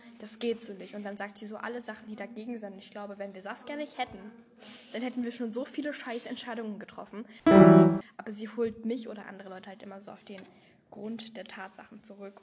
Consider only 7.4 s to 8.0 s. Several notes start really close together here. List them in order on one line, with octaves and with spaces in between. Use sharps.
E4 G3 F#3 E3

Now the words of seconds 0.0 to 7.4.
das geht so nicht. Und dann sagt sie so alle Sachen, die dagegen sind. Ich glaube, wenn wir Saskia nicht hätten, dann hätten wir schon so viele Scheißentscheidungen getroffen.